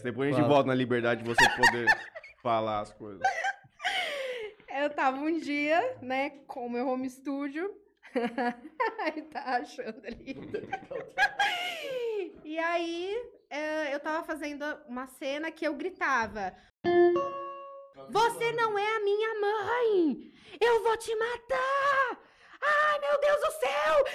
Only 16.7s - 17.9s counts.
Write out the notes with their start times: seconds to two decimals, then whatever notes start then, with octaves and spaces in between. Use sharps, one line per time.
16.86 F4
17.16 C#5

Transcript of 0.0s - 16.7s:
Depois a gente Fala. volta na liberdade de você poder falar as coisas. Eu tava um dia, né, com o meu home studio. Ele tá achando ali. e aí, é, eu tava fazendo uma cena que eu gritava: